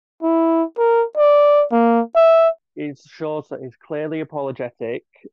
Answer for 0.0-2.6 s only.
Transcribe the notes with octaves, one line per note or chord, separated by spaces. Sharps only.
E4
A#4
D5
A#3
E5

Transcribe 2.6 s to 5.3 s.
It shows that he's clearly apologetic,